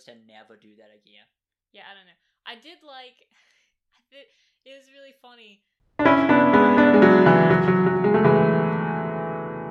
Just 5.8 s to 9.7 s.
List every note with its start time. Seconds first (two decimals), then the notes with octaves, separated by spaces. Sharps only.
5.99 D4
6.05 C#4 E4
6.29 B3 D4
6.53 G#3 B3
6.77 B3 D4
6.94 G#3
7.02 F#3
7.26 E3
7.50 F#3
7.68 F#3
7.86 F#3
8.04 G#3
8.14 A3
8.24 E3 G#3